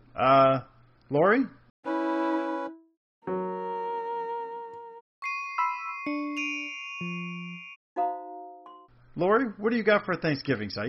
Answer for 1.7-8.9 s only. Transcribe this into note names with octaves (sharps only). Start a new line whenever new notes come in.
C#4 E4 B4
F#3 A#4
C#6 C7 D#7
B5 C6 E6
D4 C#7
D7 D#7 F7
F3
D#4 F#4 C5 F5 A#5 D#6
C6